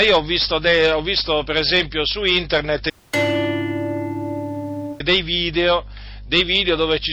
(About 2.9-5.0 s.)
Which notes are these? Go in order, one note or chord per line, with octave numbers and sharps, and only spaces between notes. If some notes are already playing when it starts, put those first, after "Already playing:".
G#2 C#3 C#4 D4 E4 F4 D5